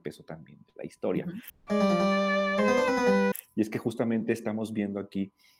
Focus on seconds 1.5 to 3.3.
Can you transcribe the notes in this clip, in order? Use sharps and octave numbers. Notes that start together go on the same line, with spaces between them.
G#3 D5
G3
F3
G3
G#3 C5
B3
D4
C4 B4
B3
G3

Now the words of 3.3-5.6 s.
Y es que justamente estamos viendo aquí,